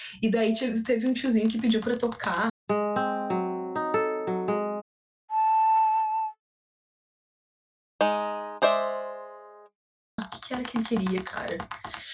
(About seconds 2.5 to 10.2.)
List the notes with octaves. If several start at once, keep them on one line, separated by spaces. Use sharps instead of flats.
G#3
C4
F#3
D#4
A4
F#3
G#3
A5
G#3 D#4
G#3 C5 D5 E5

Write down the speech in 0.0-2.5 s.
E daí teve um tiozinho que pediu pra tocar.